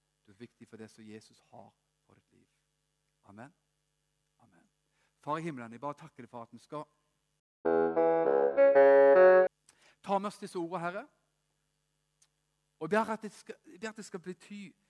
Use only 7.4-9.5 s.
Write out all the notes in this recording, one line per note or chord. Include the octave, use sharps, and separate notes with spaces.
E2
E3
C#2
C#4
C#3
F#3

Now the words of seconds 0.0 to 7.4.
Du er viktig for det som Jesus har. Amen. Amen. Far i himmelen, jeg bare takker deg for at vi skal